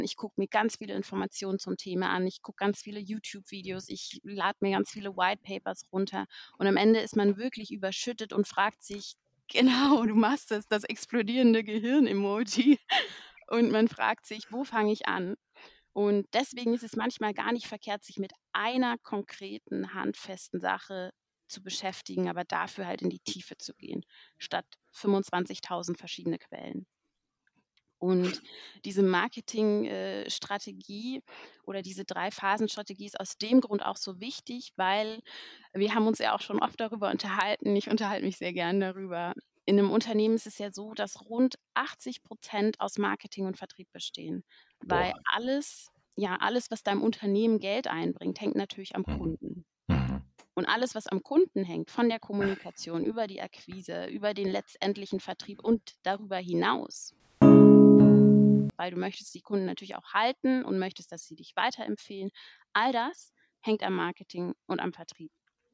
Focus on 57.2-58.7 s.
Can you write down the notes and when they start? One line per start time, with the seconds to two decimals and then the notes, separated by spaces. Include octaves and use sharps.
57.42 C#3 G#3 C#4 E4 G#4
58.00 C#3 G#3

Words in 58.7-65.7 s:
weil du möchtest die Kunden natürlich auch halten und möchtest, dass sie dich weiterempfehlen, all das hängt am Marketing und am Vertrieb.